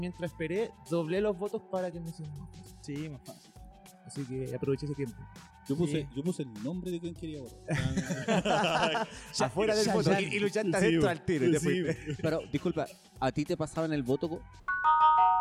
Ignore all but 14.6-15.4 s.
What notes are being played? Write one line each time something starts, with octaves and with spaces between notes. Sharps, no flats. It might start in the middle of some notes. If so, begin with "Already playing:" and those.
C#6 F#6
A#5 D#6
A#5 D#6
F#5 A#5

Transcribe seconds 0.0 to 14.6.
mientras esperé, doblé los votos para que me hicieran. Sí, más fácil. Así que aproveché ese tiempo. Yo puse, Sí. yo puse el nombre de quien quería votar. Afuera del ya, voto ya. y, y luchaste Sí, adentro al tiro. y te. Pero, disculpa, ¿a ti te pasaban el voto